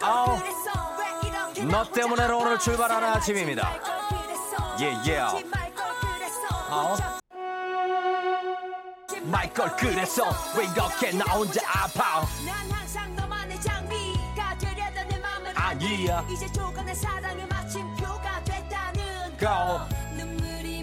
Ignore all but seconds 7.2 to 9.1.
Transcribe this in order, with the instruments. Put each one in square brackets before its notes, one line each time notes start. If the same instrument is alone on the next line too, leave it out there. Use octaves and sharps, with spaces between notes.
[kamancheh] F#4 F#5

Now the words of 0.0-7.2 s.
아우 너 때문에로 오늘 출발하는 아침입니다. 예, 예. 어?